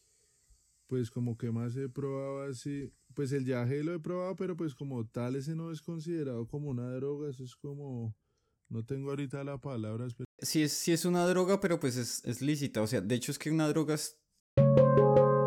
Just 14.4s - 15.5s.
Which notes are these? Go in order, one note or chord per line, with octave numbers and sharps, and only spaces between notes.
C#3 F#3 A3 C#5
C5
G#4
C5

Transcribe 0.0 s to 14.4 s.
pues como que más he probado así, pues el yaje lo he probado, pero pues como tal ese no es considerado como una droga, eso es como, no tengo ahorita la palabra. Sí es, sí es una droga, pero pues es, es lícita, o sea, de hecho es que una droga es